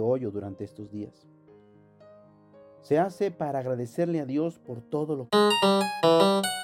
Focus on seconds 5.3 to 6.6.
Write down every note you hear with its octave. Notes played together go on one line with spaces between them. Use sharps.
G#3
A#5
G3
G#5
E3
G3
F#5